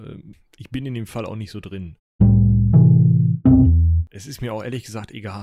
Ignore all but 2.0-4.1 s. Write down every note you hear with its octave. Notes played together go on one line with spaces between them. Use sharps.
C2 A2 G3
A2 C3 E3
F#1 C2 B2 C4
E2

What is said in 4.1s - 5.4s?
Es ist mir auch ehrlich gesagt egal.